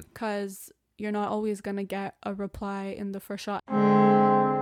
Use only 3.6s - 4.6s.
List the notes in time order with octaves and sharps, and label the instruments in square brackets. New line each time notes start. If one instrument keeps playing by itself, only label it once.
[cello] D3 G#3 [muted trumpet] C4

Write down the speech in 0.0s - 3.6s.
Because you're not always going to get a reply in the first shot.